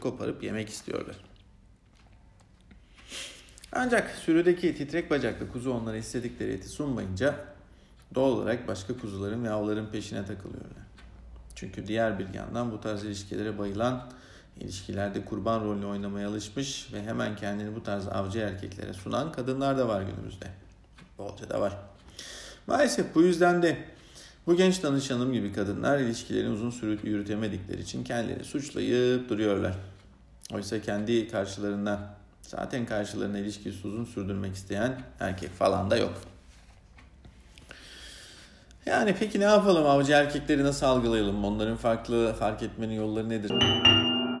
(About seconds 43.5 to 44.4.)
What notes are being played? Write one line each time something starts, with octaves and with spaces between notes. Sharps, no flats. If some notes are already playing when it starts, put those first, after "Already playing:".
Already playing: B2 G3 A#3 F7
F#7
F7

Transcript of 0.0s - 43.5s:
koparıp yemek istiyorlar. Ancak sürüdeki titrek bacaklı kuzu onlara istedikleri eti sunmayınca doğal olarak başka kuzuların ve avların peşine takılıyorlar. Çünkü diğer bir yandan bu tarz ilişkilere bayılan, ilişkilerde kurban rolünü oynamaya alışmış ve hemen kendini bu tarz avcı erkeklere sunan kadınlar da var günümüzde. Bolca da var. Maalesef bu yüzden de bu genç danışanım gibi kadınlar ilişkilerini uzun süre yürütemedikleri için kendilerini suçlayıp duruyorlar. Oysa kendi karşılarında zaten karşılarına ilişkisi uzun sürdürmek isteyen erkek falan da yok. Yani peki ne yapalım avcı erkekleri nasıl algılayalım? Onların farklı fark etmenin yolları nedir